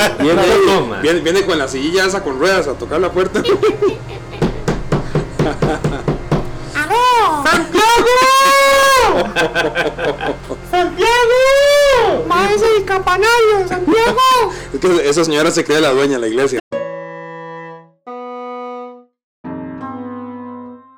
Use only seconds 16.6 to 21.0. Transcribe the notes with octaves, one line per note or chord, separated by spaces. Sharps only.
E3 C#5
B3
D#1 F2 D#4
G#2 B3 C4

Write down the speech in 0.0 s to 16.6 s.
Viene, viene, viene con la silla esa con ruedas a tocar la puerta. ¡Santiago! ¡Maese el campanario! ¡Santiago! Es que esa señora se cree la dueña de la iglesia.